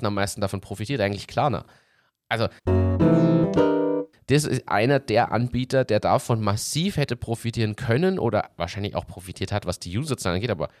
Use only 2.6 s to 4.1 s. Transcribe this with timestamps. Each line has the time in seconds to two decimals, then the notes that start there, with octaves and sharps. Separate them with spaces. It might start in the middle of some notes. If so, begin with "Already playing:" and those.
2.67 F#2 F#3 A#3
3.00 C3 E3 F3 A3 D#4 E4
3.43 G3
3.56 D4 G4 A#4 B4 C#5 D#5